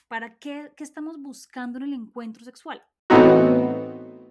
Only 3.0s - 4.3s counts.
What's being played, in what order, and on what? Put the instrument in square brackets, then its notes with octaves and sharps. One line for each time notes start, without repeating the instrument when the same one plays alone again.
[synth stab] A2 E3 B3 C4 D#4 F#4